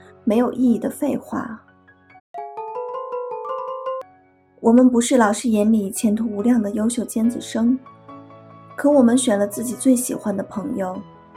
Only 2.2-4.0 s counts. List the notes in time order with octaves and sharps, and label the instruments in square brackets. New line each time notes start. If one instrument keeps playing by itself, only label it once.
[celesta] F5
G#4 G#5
A4 A5
A5
B4 B5
B5
C5 C6
B4 B5
A4 A5
D6
C5 C6
B5
C5 C6
C5 C6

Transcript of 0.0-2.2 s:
没有意义的废话。